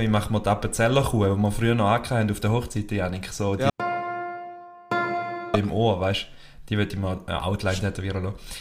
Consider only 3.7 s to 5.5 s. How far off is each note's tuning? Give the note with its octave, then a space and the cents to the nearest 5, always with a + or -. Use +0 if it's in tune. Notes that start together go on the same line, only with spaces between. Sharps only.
F4 +10
F4 -5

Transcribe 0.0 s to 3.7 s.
Ich mache mir die Appenzeller Kuh, die wir früher noch angehört auf der Hochzeit, Janik, so die Ja.